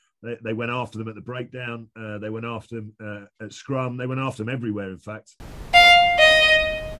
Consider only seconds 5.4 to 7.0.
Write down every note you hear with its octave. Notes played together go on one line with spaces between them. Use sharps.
F5
D#5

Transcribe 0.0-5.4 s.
They, they went after them at the breakdown. Uh, they went after them uh, at scrum. They went after them everywhere, in fact.